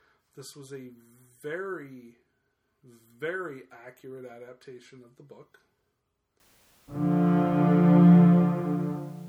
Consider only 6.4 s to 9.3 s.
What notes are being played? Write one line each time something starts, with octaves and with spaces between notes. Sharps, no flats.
D3 F3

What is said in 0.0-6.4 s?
this was a very, very accurate adaptation of the book.